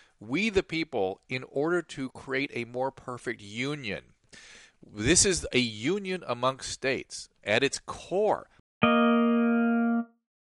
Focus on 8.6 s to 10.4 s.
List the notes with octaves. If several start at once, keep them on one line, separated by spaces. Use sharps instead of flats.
A#3 D#5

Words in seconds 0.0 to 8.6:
"We the people, in order to create a more perfect union." This is a union amongst states at its core.